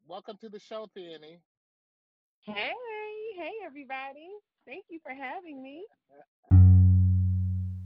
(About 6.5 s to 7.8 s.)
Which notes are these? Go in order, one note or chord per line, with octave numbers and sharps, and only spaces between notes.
F#2